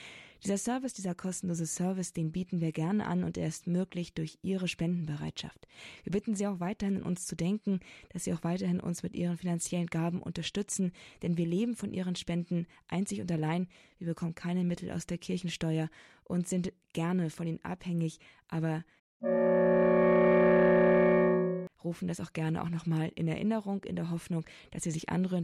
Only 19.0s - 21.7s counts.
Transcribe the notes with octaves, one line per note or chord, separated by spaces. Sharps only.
F3 A#3 F#4 C#5 D5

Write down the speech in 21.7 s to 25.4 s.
rufen das auch gerne auch nochmal in Erinnerung, in der Hoffnung, dass Sie sich anrühren